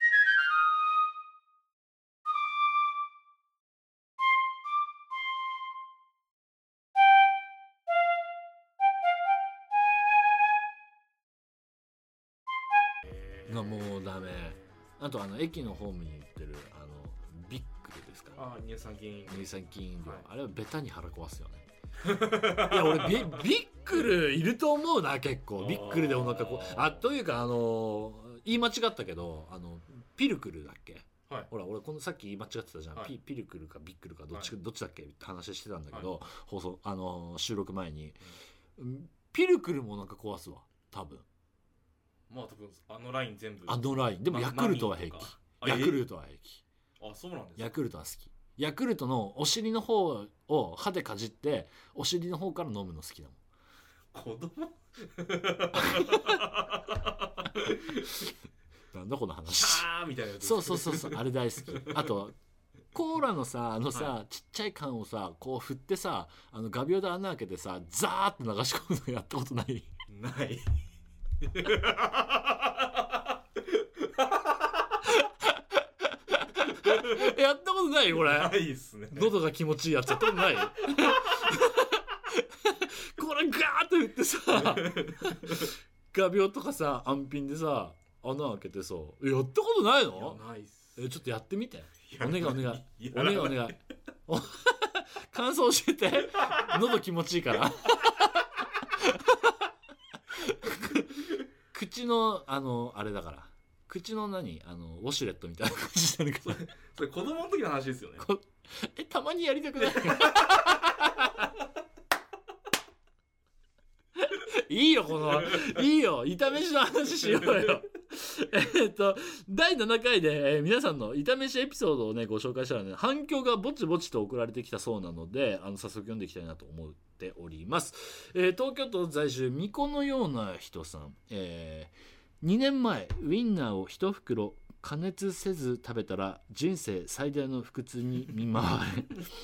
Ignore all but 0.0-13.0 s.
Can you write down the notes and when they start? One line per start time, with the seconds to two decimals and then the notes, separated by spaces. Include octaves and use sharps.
0.01 A#6
0.12 G#6
0.25 G6
0.37 F6
0.49 D#6
2.26 D#6
2.34 D6
4.19 C6
4.65 D6
5.11 C6
6.95 G5
7.88 F5
8.80 G5
9.03 F5
9.25 G5
9.71 G#5
12.47 C6
12.71 G#5